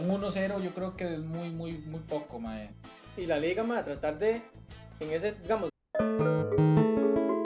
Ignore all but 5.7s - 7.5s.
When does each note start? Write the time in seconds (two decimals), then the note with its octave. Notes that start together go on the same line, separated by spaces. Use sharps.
5.95 D#5
5.99 A3 A4 C#5
6.19 D#3 A4
6.25 B4
6.38 G#2
6.52 G#4
6.58 D#3
6.77 A3 E4
6.97 C#4
7.03 G#4
7.16 E4
7.29 F#4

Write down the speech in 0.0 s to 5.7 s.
un 1-0 yo creo que es muy, muy, muy poco, mae. Y la liga, ma, tratar de, en ese, digamos,